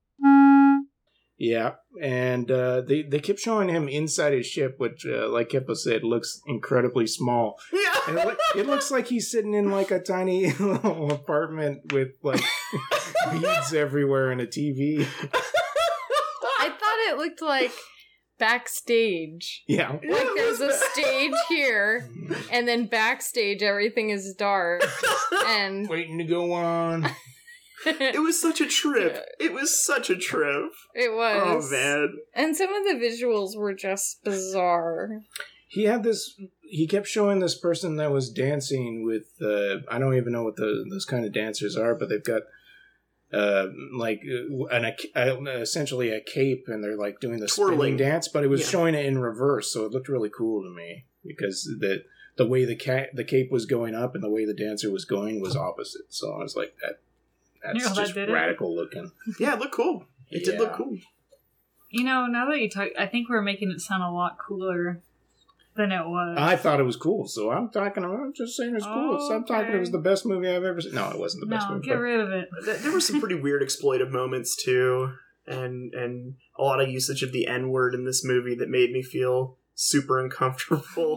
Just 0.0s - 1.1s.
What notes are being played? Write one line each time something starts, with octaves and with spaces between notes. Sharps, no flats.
C#4